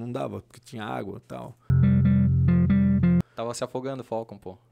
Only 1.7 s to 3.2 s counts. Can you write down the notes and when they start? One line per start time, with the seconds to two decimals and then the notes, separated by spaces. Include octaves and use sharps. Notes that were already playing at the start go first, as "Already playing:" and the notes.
Already playing: F2 C3
1.83 G3
2.05 G3
2.48 F3
2.70 G3
3.03 F3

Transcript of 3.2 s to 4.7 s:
Tava se afogando o Falcon, pô.